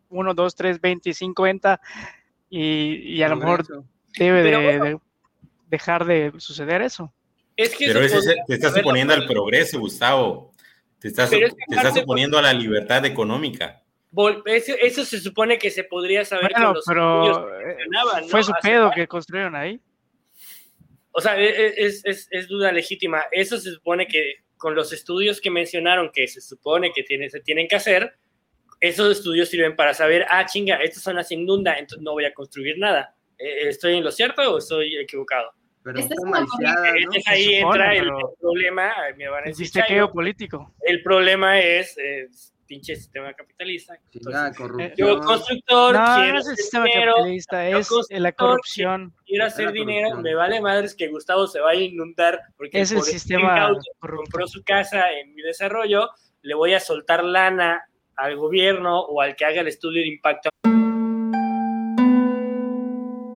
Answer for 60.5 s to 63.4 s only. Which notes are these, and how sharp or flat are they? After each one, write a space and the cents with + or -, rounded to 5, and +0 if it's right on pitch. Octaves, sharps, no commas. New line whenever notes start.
A3 +35
G5 +10
B3 +20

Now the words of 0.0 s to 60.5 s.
1, 2, 3, 20, 50 y, y a lo mejor debe de, bueno. de dejar de suceder eso. Es que Pero podría te estás suponiendo al progreso, Gustavo. Te estás, Pero es que te estás suponiendo a la libertad económica. Eso, eso se supone que se podría saber Bueno, con los pero fue su pedo que construyeron ahí. O sea, e- e- es, es, es duda legítima. Eso se supone que con los estudios que mencionaron que se supone que tiene, se tienen que hacer, esos estudios sirven para saber, ah, chinga, esta zona se inunda, entonces no voy a construir nada. Eh, ¿Estoy en lo cierto o estoy equivocado? Pero Esta está es malseada, ¿no? Ahí supone, entra el, el problema, me van a El decir, bistequeo "Chayo, político. el problema es eh, pinche sistema capitalista. Entonces, corrupción. yo constructor, No, quiero no es el hacer sistema dinero, capitalista, es la corrupción. quiero hacer dinero, me vale madres que Gustavo se vaya a inundar porque Es el pobre sistema compró su casa en mi desarrollo, le voy a soltar lana al gobierno o al que haga el estudio de impacto